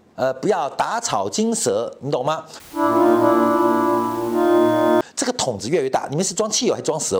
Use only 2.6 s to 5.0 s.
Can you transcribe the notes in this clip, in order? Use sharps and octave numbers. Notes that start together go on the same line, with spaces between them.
D4 E4
A#2
E4
D#4 F4
A#2
D4 E4
A#2
A#2
A#2
A#2 D#4 F4
A#2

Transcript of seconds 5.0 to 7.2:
这个桶子越来越大，里面是装汽油还是装蛇？